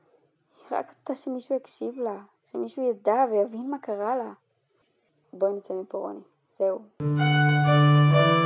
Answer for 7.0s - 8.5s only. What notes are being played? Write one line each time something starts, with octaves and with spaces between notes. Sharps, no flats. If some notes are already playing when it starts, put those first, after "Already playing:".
Already playing: D3
F#5
D3 D5
E3 D5